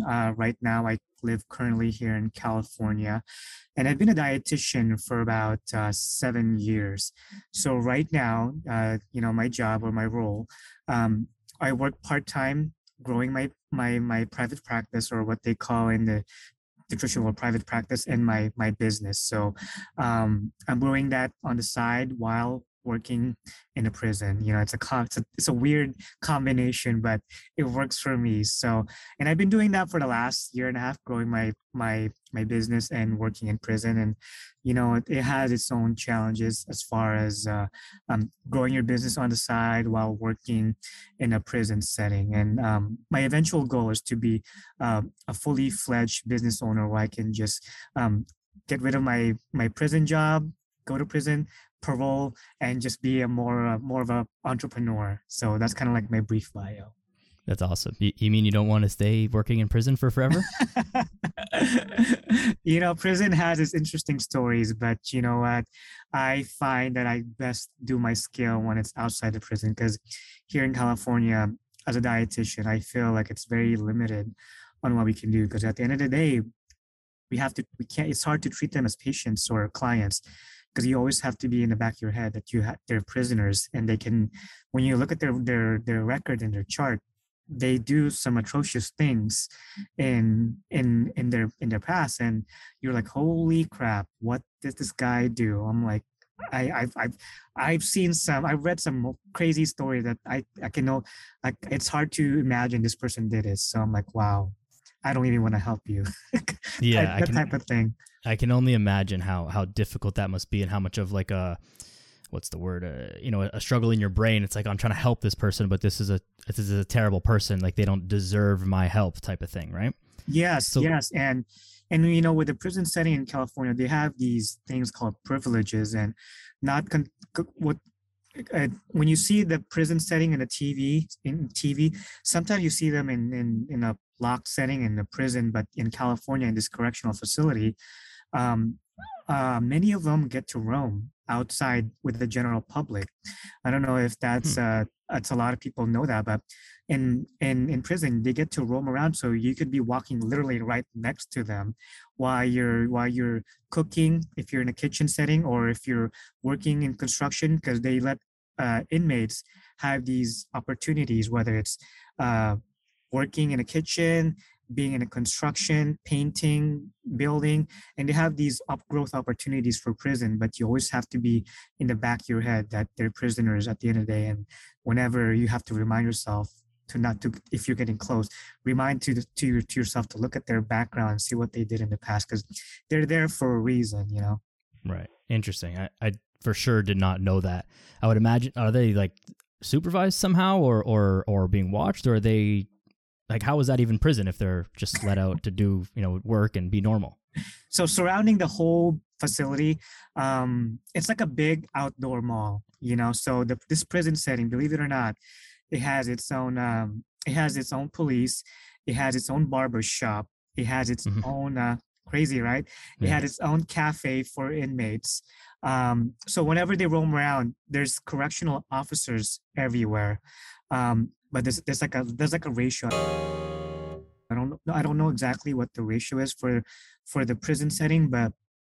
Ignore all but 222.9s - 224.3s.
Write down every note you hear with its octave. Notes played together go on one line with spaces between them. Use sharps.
D#2 F3 C#4 G#4 D#5